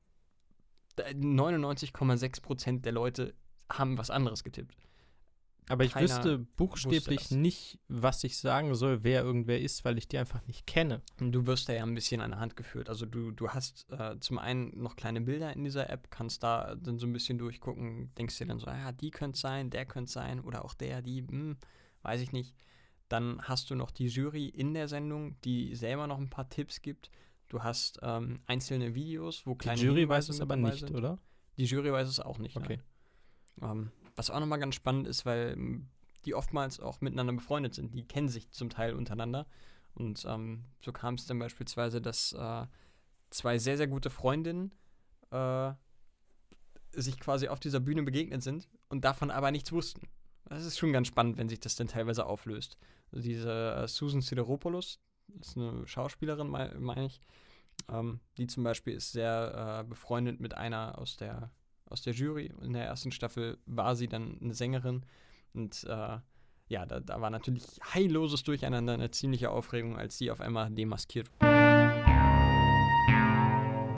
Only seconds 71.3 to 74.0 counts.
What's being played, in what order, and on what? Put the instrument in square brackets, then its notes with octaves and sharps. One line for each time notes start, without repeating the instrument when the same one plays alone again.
[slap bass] A#2 A#3 [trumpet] D4
[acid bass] C#2 [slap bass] G#2 C4 [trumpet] A#5
[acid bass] A2 [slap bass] C3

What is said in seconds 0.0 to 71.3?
da- 99,6 Prozent der Leute haben was anderes getippt. Aber ich wüsste buchstäblich das. nicht, was ich sagen soll, wer irgendwer ist, weil ich die einfach nicht kenne. Du wirst da ja ein bisschen an der Hand geführt. Also du, du hast äh, zum einen noch kleine Bilder in dieser App, kannst da dann so ein bisschen durchgucken, denkst dir dann so, ja, die könnte sein, der könnte sein oder auch der, die, hm, weiß ich nicht. Dann hast du noch die Jury in der Sendung, die selber noch ein paar Tipps gibt. Du hast ähm, einzelne Videos, wo Die kleine Jury Hinweise weiß es aber nicht, sind. oder? Die Jury weiß es auch nicht. Okay. nein. Ähm, was auch nochmal ganz spannend ist, weil ähm, die oftmals auch miteinander befreundet sind. Die kennen sich zum Teil untereinander. Und ähm, so kam es dann beispielsweise, dass äh, zwei sehr, sehr gute Freundinnen äh, sich quasi auf dieser Bühne begegnet sind und davon aber nichts wussten. Das ist schon ganz spannend, wenn sich das dann teilweise auflöst. Also diese äh, Susan Sideropoulos, ist eine Schauspielerin, mei- meine ich, ähm, die zum Beispiel ist sehr äh, befreundet mit einer aus der, aus der Jury. In der ersten Staffel war sie dann eine Sängerin und äh, ja, da, da war natürlich heilloses Durcheinander, eine ziemliche Aufregung, als sie auf einmal demaskiert